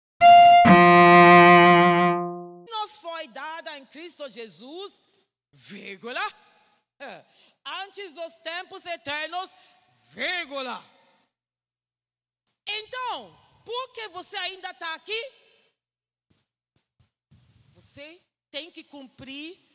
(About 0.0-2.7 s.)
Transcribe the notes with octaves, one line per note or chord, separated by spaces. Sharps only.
F5
F3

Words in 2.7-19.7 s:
nos foi dada em Cristo Jesus, vírgula Antes dos tempos eternos, vírgula. Então, por que você ainda está aqui? Você tem que cumprir